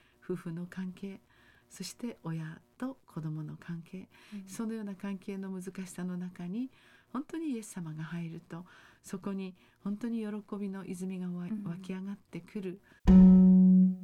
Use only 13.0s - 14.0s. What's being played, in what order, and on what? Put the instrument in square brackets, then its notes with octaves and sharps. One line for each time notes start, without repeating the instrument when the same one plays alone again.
[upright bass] F#3